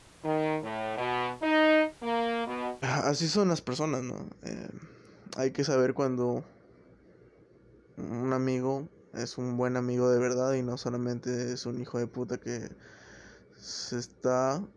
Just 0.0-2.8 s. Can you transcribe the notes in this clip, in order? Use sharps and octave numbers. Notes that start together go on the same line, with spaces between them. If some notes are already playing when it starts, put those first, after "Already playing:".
D#3
A2
B2
D#4
A#3
B2